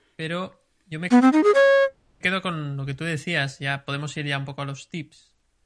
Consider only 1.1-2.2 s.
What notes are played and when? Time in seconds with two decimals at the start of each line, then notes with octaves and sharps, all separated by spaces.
1.11 B3
1.22 C4
1.33 D#4
1.44 G#4
1.55 C#5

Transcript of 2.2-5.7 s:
quedo con lo que tú decías, ya podemos ir ya un poco a los tips.